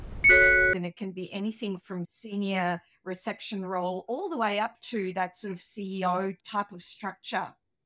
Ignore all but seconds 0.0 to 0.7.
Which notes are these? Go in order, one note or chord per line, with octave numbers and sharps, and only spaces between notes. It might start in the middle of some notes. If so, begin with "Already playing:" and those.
C#7
F#4 A4 C#5 F#6 B6